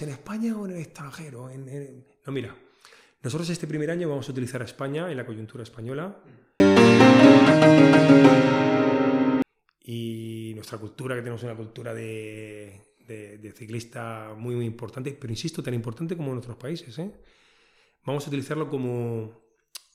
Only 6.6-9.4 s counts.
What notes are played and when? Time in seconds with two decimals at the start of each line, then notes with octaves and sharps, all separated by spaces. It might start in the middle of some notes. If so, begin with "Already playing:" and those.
Already playing: G2 G3
6.76 A#2 A#3
6.99 C3 C4
7.19 D#4
7.23 C#3 C#4
7.46 D#3 D#4
7.62 D#3 D#4
7.78 C#3 C#4
7.93 D#3 D#4
8.08 C#3 C#4
8.24 C3 C4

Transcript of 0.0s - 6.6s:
¿En España o en el extranjero? En- en- No, mira, nosotros este primer año vamos a utilizar a España en la coyuntura española